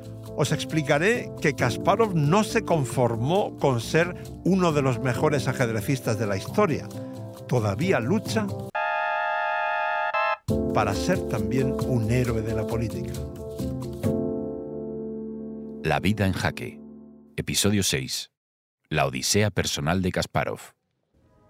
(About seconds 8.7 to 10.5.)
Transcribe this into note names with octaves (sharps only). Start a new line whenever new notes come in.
D#5 F5 G#5 A5
D#5 E5 G#5 A5 C6 E6